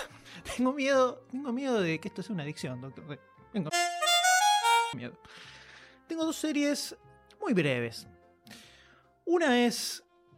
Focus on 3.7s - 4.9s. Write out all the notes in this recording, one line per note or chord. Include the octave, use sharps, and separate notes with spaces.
F4
D#5
F5
F#5
G#5
A#4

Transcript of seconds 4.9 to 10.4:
miedo. Tengo dos series muy breves. Una es